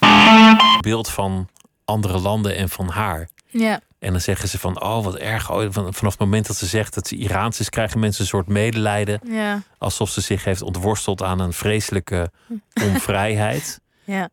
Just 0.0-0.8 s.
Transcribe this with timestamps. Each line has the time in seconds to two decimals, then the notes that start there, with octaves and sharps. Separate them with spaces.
0.03 G#3 D4
0.27 A3
0.60 A2 C6